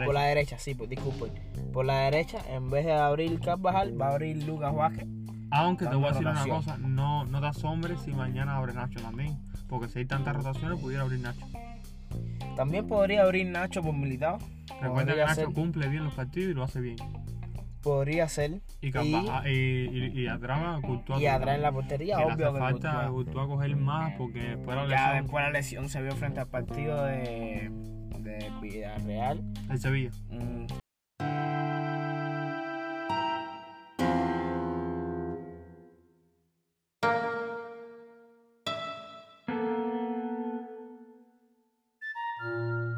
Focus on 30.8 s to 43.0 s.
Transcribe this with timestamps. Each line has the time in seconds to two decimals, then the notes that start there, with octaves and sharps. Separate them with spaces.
31.20 D3 E4 G5
33.09 A#5
33.99 E2 F3 C4
37.03 A#3
38.66 E5
39.48 A#3 B3 A4
42.02 A6
42.15 A#5
42.39 A#2 F6